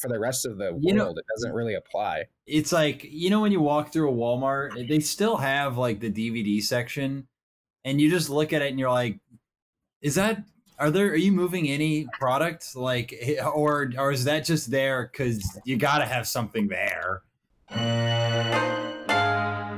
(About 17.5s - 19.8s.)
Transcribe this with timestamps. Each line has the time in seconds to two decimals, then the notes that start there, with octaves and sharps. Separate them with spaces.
17.72 A#2 F#6
18.52 D4 D#4 C5
19.09 G#2 G#3 D4 F5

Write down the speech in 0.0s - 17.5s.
for the rest of the You know- world, it doesn't really apply. It's like you know when you walk through a Walmart, they still have like the DVD section, and you just look at it and you're like, "Is that? Are there? Are you moving any product? Like, or or is that just there because you got to have something there?